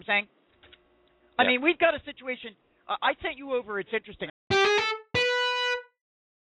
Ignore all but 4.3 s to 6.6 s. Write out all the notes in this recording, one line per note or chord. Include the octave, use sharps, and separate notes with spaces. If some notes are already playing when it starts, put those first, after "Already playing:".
G4
G#4
A4
B4